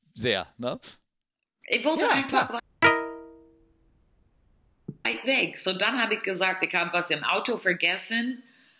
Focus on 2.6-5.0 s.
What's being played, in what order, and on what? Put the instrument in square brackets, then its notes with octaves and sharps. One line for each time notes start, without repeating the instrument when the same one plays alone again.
[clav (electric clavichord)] E4 A#4 D#5